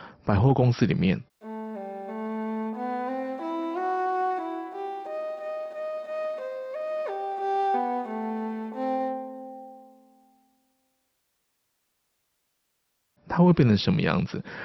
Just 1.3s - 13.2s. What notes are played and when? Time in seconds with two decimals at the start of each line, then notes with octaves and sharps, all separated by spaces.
1.42 A3
1.76 G3
2.08 A3
2.76 B3
3.08 C4
3.42 E4
3.75 F#4
4.41 E4
4.76 G4
5.09 D#5
5.41 D#5
5.75 D#5
6.08 D#5
6.41 C5
6.74 D#5
7.07 G4
7.41 G4
7.74 B3
8.08 A3
8.75 C4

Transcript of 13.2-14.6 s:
它会变成什么样子？